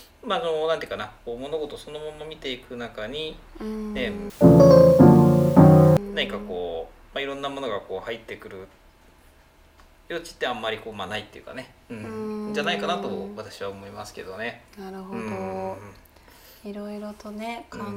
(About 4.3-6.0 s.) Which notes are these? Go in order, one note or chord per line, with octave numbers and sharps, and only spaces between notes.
E2 C#3 F3 A3 D4
C#5
C5
F#2 D3 F3 A#3
F#2 D#3 F#3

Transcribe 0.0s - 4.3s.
まああのなんていうかなこう物事そのまま見ていく中に、ね、